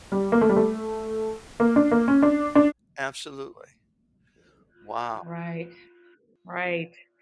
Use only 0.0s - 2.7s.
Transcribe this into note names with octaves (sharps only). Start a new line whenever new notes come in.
G3
A#3
A3
G3
A3
A#3
D4
A#3
C#4
D4
D4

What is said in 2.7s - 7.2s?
Absolutely. Wow. Right, right.